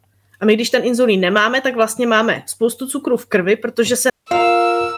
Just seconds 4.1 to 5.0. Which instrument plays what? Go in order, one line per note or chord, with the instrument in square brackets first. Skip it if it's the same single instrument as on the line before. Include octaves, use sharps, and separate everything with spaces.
[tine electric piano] F4 [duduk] A#4 [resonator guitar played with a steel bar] F5 [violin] E6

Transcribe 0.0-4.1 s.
A my, když ten inzulín nemáme, tak vlastně máme spoustu cukru v krvi, protože se